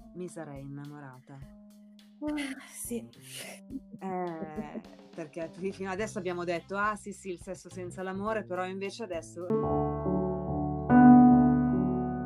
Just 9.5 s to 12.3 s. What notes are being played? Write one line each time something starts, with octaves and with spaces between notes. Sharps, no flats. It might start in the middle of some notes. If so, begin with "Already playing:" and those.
Already playing: D3 A3
D2
F#3
D2
D3 B3
D2
F#3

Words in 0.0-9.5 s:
mi sarei innamorata. Sì. Eh, perché fino adesso abbiamo detto, ah sì sì, il sesso senza l'amore, però invece adesso